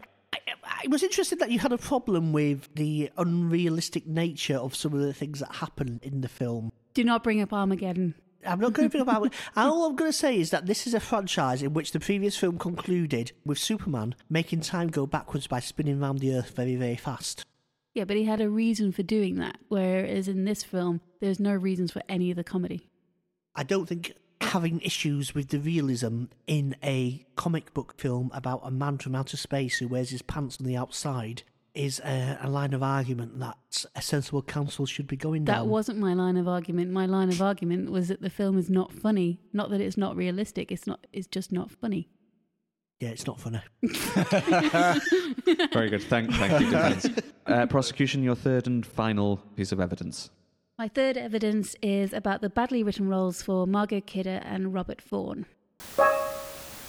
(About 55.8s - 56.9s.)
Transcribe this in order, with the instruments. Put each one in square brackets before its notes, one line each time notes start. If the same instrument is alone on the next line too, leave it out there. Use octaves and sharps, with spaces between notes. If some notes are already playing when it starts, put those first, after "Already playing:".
[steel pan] C#5 D#5 G#5 E6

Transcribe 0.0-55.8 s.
I, I was interested that you had a problem with the unrealistic nature of some of the things that happen in the film. Do not bring up Armageddon. I'm not going to think about it. All I'm going to say is that this is a franchise in which the previous film concluded with Superman making time go backwards by spinning around the Earth very, very fast. Yeah, but he had a reason for doing that, whereas in this film, there's no reasons for any of the comedy. I don't think having issues with the realism in a comic book film about a man from outer space who wears his pants on the outside is a, a line of argument that a sensible council should be going down. That wasn't my line of argument. My line of argument was that the film is not funny. Not that it's not realistic. It's not. It's just not funny. Yeah, it's not funny. Very good. Thank, thank you, defense. Uh, prosecution, your third and final piece of evidence. My third evidence is about the badly written roles for Margot Kidder and Robert Vaughn.